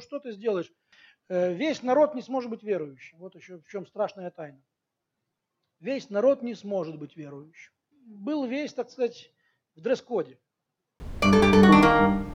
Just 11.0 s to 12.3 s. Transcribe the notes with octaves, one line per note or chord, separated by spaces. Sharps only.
G2 D5
A4
G2 G4
G2 A4
F#4
D#3 D4
D#3 A#3
G2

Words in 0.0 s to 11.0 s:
что ты сделаешь? Э, весь народ не сможет быть верующим. Вот еще в чем страшная тайна. Весь народ не сможет быть верующим. Был весь, так сказать, в дресс-коде.